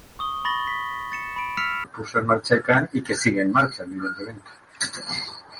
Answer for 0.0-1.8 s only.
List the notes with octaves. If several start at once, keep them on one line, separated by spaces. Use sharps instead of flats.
C#6 D#6 G7
B5 C#6 A6 A#6 F#7 G7
B6
A6 C#7 E7
B5 D7
E6 F6 B6 C#7 E7 F7